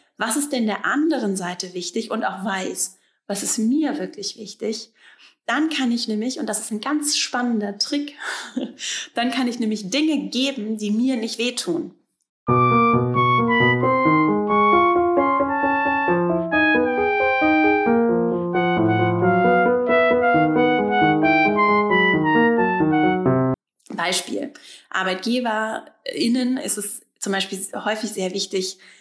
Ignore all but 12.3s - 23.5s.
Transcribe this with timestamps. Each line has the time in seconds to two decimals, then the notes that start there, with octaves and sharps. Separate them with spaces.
12.48 B2 D6
12.71 A#3
12.93 B2
13.15 B2 C#6
13.38 A#3
13.49 B5
13.60 B2
13.83 C4 C6
14.05 D#3
14.28 G#3
14.50 G#3 C#6
14.73 F4
14.96 F4
15.17 C#4 C6
15.40 C#4
15.51 A5
15.63 C#4
15.85 C#4
16.08 F3
16.29 E4
16.52 D#4 G#5
16.75 B3
16.86 G5
16.98 G#4
17.20 C5
17.41 D#4
17.64 G#4
17.86 A#3
18.09 F3
18.32 F3
18.54 F3 F#5
18.77 A2
18.88 F#5
18.99 F3
19.22 F#3 F5
19.44 B3
19.66 B3
19.88 B3 E5
20.11 B3
20.22 F5
20.34 D#3
20.56 B3 F#5
20.78 G#3
20.90 F#5
21.01 D#3
21.23 E4 G5
21.45 G#3
21.57 C6
21.68 G#3
21.90 F#3 B5
22.13 D#3
22.24 A#5
22.35 A#3
22.58 F#3 A5
22.80 D#3
22.92 F#5
23.03 F#3
23.26 C3